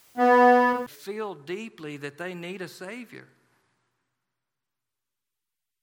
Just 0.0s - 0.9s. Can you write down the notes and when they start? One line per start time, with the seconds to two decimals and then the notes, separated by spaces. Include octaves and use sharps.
0.17 B3